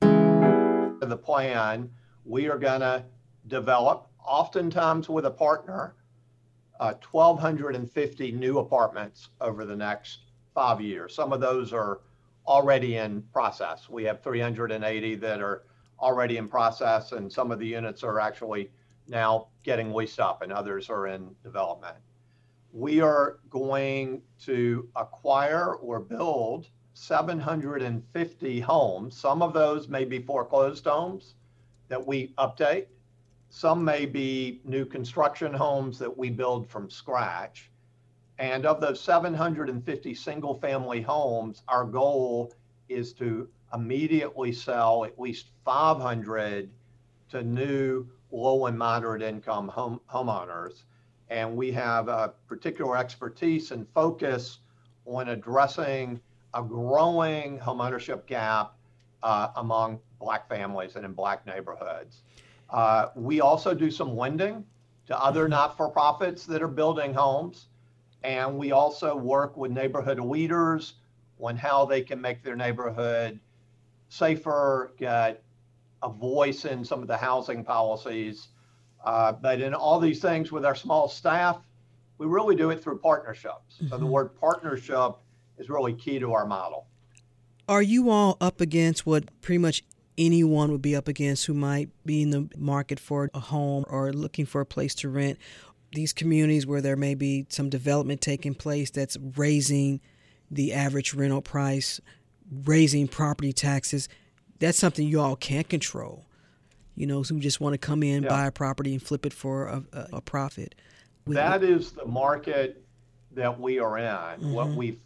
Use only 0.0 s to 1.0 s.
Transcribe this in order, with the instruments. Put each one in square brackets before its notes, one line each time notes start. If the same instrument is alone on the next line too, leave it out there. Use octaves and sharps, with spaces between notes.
[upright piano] C#3 [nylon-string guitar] E3 G#3
[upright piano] G3 B3 E4 G#4